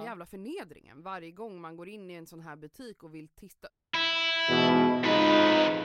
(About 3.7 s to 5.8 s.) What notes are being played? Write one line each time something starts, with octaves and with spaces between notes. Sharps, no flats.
E4
E2 G#2 B2
F2 G#2 D#4 F4 B4